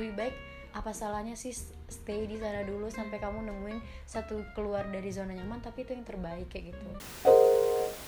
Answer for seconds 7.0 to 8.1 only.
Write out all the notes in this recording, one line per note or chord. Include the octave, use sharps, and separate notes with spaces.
G#4 A#4 C5 D#5 F#5